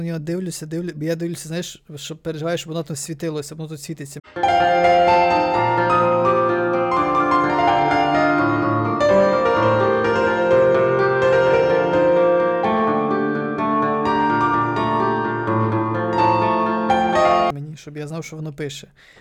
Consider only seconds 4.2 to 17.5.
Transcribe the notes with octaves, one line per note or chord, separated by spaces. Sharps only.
F3
G5
F5
F3
C4 F5
C4 A5
D#4 A5
A#2 A#5
F3
D#6
C4
G4 D6
F3
C4
C6
D3 D6
D6
F4
C6
D3
A#5
F5
D3 G5
D3 F5
F4 D#5
A2
A2
A#3
D5
G3 C5
A#3
A#4
A2
C5
G4
F3 A#4
C5
F3
C3 C5
C3
G4
F3 C5
A#4
D3
A#4
F3
D#4 C5
A#3
A#3
A3 G5
D3
G4
D3
A3
D3
G4 A#5
A#2
D6
A#2
A3 A#5
G4
A#2
A2
A2
F3
A#5
A2 A5
A3
F3
F3 G5
A3 D#5
F5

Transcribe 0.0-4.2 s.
нього дивлюся, дивлю, бо я дивлюся, знаєш, щоб переживаю, щоб воно тут світилося, воно тут світиться